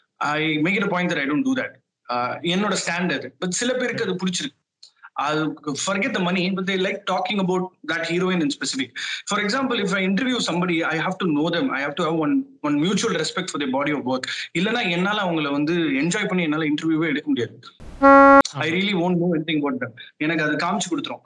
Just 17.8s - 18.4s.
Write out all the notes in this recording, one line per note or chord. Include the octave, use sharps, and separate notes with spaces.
C#4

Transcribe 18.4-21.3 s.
I really won't know anything about them. எனக்கு அது காமிச்சு கொடுத்துரும்.